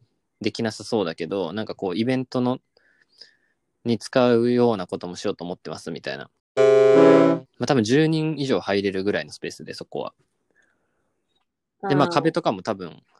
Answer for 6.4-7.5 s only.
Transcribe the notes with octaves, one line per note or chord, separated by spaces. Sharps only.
C3 G#4
E3 C#4